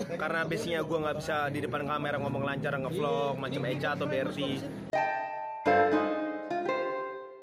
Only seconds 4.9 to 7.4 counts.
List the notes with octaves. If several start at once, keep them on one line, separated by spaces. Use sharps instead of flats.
D#5 G5 A5
G2 G3 F4 A4 C5 F5
G#3 D#4 C5
F4
G4 C5